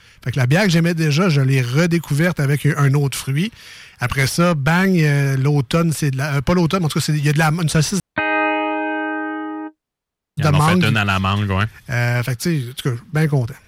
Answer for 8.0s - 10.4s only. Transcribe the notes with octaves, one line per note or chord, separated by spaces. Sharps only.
D#4 G#4